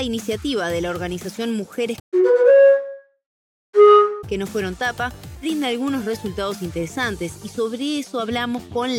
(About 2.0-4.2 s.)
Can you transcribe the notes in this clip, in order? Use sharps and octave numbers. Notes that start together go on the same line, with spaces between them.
F#4
B4
B4
C#5
G#4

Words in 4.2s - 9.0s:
que no fueron tapa brinda algunos resultados interesantes y sobre eso hablamos con